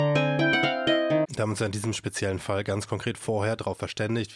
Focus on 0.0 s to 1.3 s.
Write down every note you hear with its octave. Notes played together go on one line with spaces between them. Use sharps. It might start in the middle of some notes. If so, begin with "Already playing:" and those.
Already playing: D3 D4 A#5
C4 G#5
E4 G5
F#5
C4 F5
E4 D#5
D#3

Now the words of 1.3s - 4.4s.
Wir haben uns ja in diesem speziellen Fall ganz konkret vorher darauf verständigt.